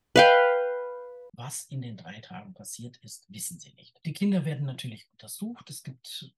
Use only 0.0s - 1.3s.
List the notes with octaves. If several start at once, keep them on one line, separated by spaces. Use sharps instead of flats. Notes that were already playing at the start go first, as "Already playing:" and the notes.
B4 F5 G5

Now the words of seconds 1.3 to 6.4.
Was in den drei Tagen passiert ist, wissen sie nicht. Die Kinder werden natürlich untersucht. Es gibt